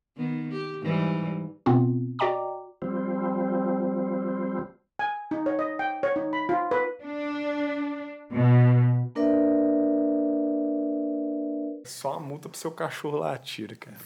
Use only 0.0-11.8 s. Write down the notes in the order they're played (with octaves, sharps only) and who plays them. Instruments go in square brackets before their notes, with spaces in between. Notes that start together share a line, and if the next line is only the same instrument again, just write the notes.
[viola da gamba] D#3 B3
G4
G#2 E3 G3
[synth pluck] B2 B3 C4 F4
F#4 D5 D#5 G5 A#5 D6
[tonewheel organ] F3 G3 C4
[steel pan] G#5
D#4
C#5
D#5
G5
C#5
D#4
B5
F4
B4
[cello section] D4
B2
[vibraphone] A#3 D4 A#4 B4 D5 E5